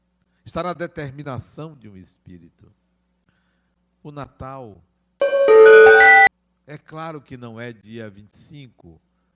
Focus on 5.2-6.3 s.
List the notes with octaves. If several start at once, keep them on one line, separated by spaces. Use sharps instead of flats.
C#5
A4
F#6
G5
B6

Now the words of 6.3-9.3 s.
é claro que não é dia 25,